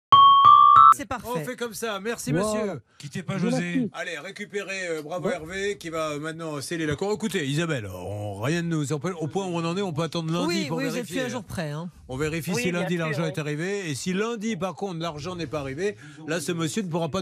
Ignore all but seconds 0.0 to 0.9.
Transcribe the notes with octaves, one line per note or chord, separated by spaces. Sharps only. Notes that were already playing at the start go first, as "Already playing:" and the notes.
C#6
D6
E6